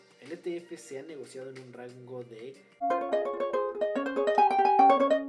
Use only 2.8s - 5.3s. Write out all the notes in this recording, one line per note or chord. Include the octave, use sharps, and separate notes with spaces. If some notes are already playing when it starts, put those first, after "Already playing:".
Already playing: C#4 F5
F4 C5
C#5
G#4 D#5
C#5
F4
C#5
G#4 C5
G#4
D#5
C#4 C#5
C5
G#4 C#5
D#5
G4 G#5
G5
G4
G#5
C#4 G5
C#5
C#4 C#5
D#5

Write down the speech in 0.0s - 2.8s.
El ETF se ha negociado en un rango de